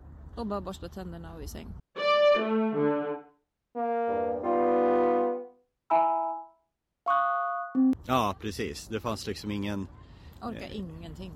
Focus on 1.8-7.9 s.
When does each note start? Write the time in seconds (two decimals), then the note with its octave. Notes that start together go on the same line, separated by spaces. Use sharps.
1.99 D5
2.41 A3
2.78 D3
3.76 A#3
4.08 E2 G2
4.43 G3 B3 D#4 F4
5.90 E4 E5 G#5 A#5 B5 E6
7.06 F5 C#6 D#6 F#6
7.75 C4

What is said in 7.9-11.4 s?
ja precis, det fanns liksom ingen Orkar ingenting.